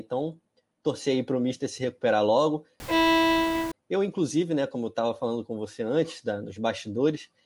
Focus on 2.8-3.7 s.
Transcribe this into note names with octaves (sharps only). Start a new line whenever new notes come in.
E4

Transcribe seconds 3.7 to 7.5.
Eu, inclusive, né, como eu estava falando com você antes, da, nos bastidores,